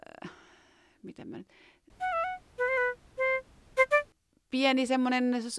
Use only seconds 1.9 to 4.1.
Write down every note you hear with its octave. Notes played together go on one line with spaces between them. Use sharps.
F#5
E5
F#5
B4
C5
B4
C5
C5
D5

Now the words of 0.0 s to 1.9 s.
miten mä nyt,